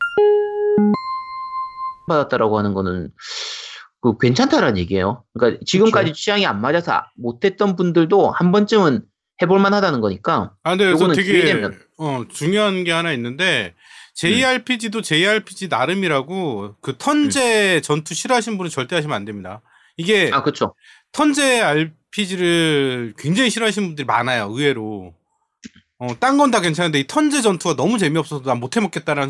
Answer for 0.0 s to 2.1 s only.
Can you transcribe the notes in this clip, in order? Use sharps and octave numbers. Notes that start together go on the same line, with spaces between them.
F6
G#4
G#3
C6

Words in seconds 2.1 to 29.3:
받았다라고 하는 거는 그 괜찮다라는 얘기예요. 그러니까 지금까지 그렇죠. 취향이 안 맞아서 못했던 분들도 한 번쯤은 해볼 만 하다는 거니까. 아, 근데 요거는 되게. 어, 중요한 게 하나 있는데 JRPG도 JRPG 나름이라고 그 턴제 전투 싫어하시는 분은 절대 하시면 안 됩니다. 이게 아 그렇죠. 턴제 RPG를 굉장히 싫어하시는 분들이 많아요. 의외로. 어, 딴건다 괜찮은데 이 턴제 전투가 너무 재미없어서 난못해 먹겠다라는